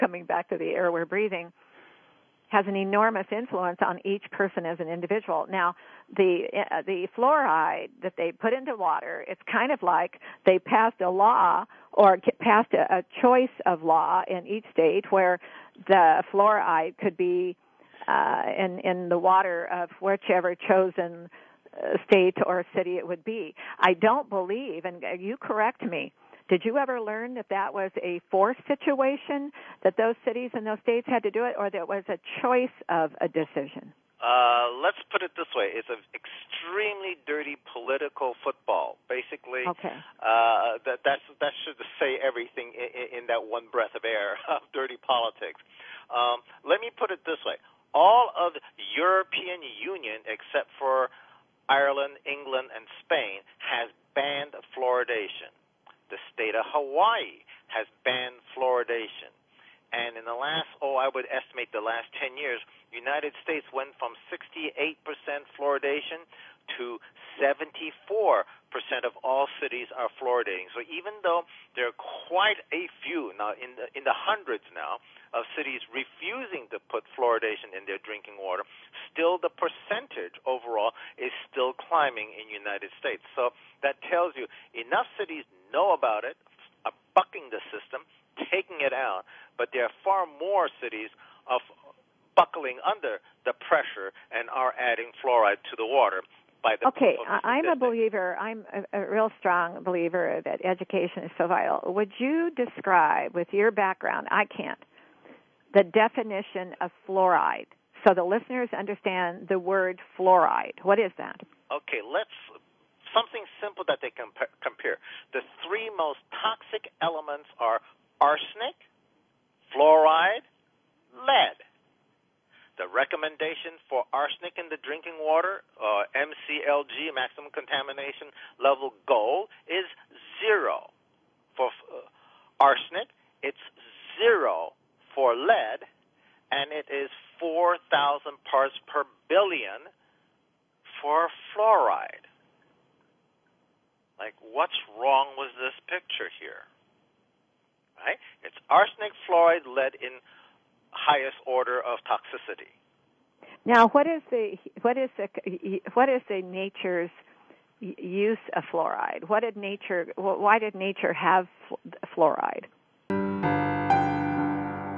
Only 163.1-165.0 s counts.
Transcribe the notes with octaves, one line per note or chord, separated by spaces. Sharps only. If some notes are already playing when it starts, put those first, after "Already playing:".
Already playing: G2 D3 G3
G1
D3 G5
G2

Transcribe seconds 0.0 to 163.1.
coming back to the air we're breathing, has an enormous influence on each person as an individual. Now, the uh, the fluoride that they put into water, it's kind of like they passed a law or passed a, a choice of law in each state where the fluoride could be uh, in in the water of whichever chosen state or city it would be. I don't believe, and you correct me. Did you ever learn that that was a forced situation that those cities and those states had to do it, or that it was a choice of a decision? Uh, let's put it this way: it's an extremely dirty political football. Basically, Okay. uh, that that's that should say everything in, in that one breath of air of dirty politics. Um, let me put it this way: all of the European Union, except for Ireland, England, and Spain, has banned fluoridation. The state of Hawaii has banned fluoridation. And in the last, oh, I would estimate the last 10 years, United States went from 68% fluoridation to 74% of all cities are fluoridating. So even though there are quite a few now in the in the hundreds now of cities refusing to put fluoridation in their drinking water, still the percentage climbing in United States. So that tells you enough cities know about it, are bucking the system, taking it out, but there are far more cities of buckling under the pressure and are adding fluoride to the water by the Okay, I- I'm a believer. I'm a, a real strong believer that education is so vital. Would you describe, with your background, I can't, the definition of fluoride so the listeners understand the word fluoride? What is that? Okay, let's something simple that they can compa- compare. The three most toxic elements are arsenic, fluoride, lead. The recommendation for arsenic in the drinking water, uh, MCLG, maximum contamination level goal, is zero. For uh, arsenic, it's zero for lead, and it is 4,000 parts per billion for fluoride. Like, what's wrong with this picture here? Right? It's arsenic, fluoride, lead in highest order of toxicity. Now, what is the what is the what is the nature's use of fluoride? What did nature? Why did nature have fluoride?